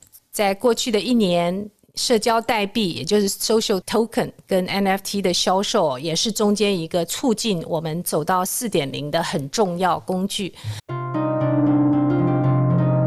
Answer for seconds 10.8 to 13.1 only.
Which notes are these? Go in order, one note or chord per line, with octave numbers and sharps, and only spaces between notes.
C3 F4
G3 D#4
C3 D4
G3 C4
C3 C4
F4
F3 G#3
G4
C3 F4
F3 G#3
D#4